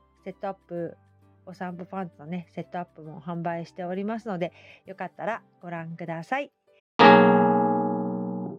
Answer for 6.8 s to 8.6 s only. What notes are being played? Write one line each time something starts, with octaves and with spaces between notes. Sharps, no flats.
B1 A#3 C#4 G#4 A#5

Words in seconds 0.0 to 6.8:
セットアップお散歩パンツのね、セットアップも販売しておりますので、よかったらご覧ください。